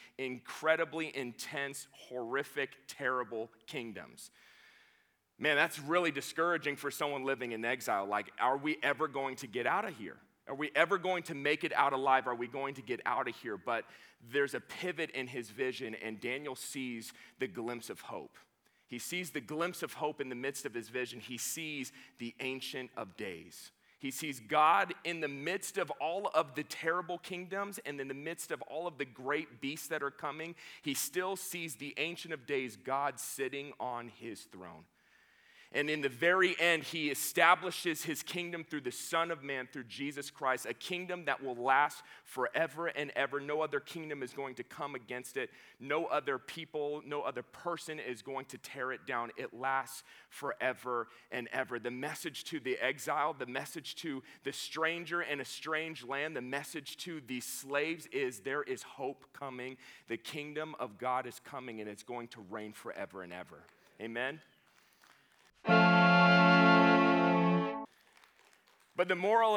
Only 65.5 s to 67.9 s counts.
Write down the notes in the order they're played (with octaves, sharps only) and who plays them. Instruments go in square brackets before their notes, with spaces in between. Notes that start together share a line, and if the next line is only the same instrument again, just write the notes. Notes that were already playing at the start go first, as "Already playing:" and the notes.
[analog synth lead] F3 [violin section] A3 C#4 [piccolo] F5